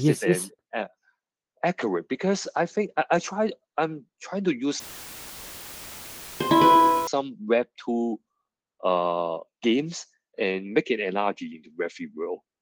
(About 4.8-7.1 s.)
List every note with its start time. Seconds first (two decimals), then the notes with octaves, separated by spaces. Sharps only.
6.40 C5
6.51 E4
6.61 B4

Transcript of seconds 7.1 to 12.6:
some Web two uh games and make an analogy in the Web three world.